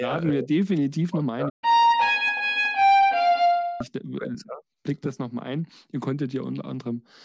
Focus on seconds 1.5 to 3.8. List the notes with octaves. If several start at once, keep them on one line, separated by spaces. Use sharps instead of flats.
A#5
G#5
G#5
G5
F5